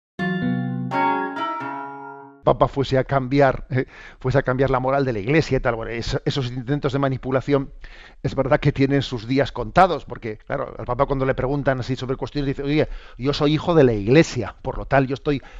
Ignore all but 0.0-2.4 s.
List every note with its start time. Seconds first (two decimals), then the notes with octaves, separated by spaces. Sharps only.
0.19 E3 F#3 F4
0.42 C3 F#3 B3
0.91 F#3 G#3 C#4 G5 G#5 G#6
1.36 D#4 E4 A#5 F6
1.60 C#3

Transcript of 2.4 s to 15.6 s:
Papa fuese a cambiar, eh, fuese a cambiar la moral de la Iglesia y tal. esos intentos de manipulación es verdad que tienen sus días contados, porque claro, al Papa cuando le preguntan así sobre cuestiones dice, oye, yo soy hijo de la Iglesia, por lo tal yo estoy